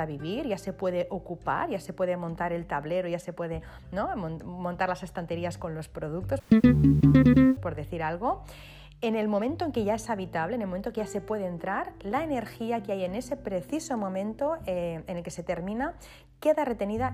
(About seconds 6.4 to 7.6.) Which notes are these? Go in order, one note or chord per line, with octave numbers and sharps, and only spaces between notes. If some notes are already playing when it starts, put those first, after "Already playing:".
A3
D2 D3 B3
C#4
D2 D3 C#4
C4
B3
C4